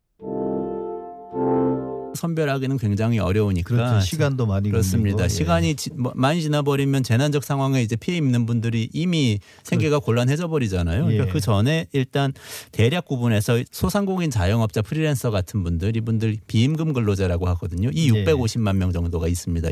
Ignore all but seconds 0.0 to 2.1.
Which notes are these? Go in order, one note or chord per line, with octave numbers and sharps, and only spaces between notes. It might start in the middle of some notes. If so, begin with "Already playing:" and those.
C2 C3 D#3 G3 F4 A4
C2 C3 G3 C4 F4 A4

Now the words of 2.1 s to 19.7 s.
선별하기는 굉장히 어려우니까 그렇죠. 시간도 많이 그렇습니다. 예. 시간이 지- 뭐 많이 지나버리면 재난적 상황에 이제 피해 입는 분들이 이미 생계가 곤란해져 버리잖아요. 그러니까 예. 그 전에 일단 대략 구분해서 소상공인 자영업자 프리랜서 같은 분들 이분들 비임금 근로자라고 하거든요. 이 예. 650만 명 정도가 있습니다.